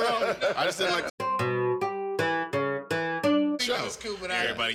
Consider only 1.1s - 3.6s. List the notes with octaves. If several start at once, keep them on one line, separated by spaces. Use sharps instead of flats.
C4
B2
G4
E3
C#3
E3
D4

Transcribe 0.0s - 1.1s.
wrong. I just didn't like the